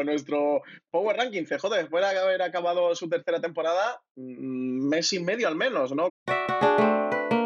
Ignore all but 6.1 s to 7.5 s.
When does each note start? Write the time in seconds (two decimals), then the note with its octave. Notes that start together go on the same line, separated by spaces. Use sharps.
6.28 F#4 D5 E5
6.49 F#4
6.61 D4 G#4
6.78 A3 C4
7.12 B4
7.31 A#3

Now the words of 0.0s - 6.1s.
nuestro Power Ranking. CJ, después de haber acabado su tercera temporada, mes y medio al menos, ¿no?